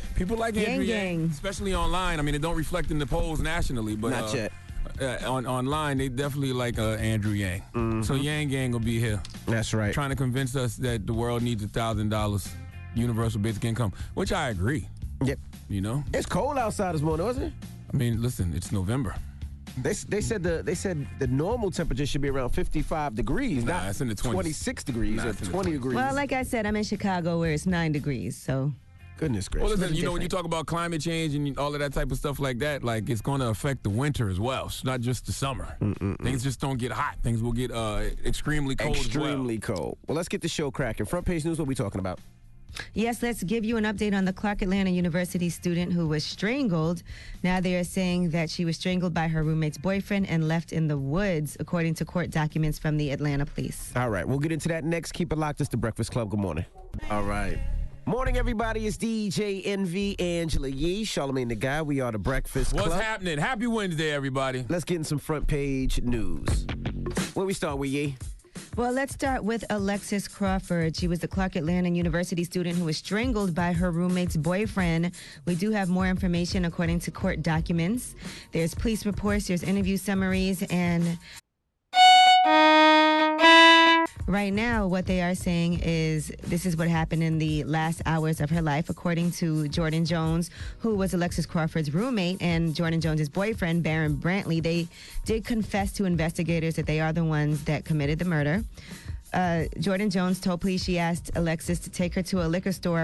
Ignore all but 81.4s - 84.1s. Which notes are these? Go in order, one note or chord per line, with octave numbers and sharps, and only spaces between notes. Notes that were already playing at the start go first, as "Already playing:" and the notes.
F#5
D#4
E4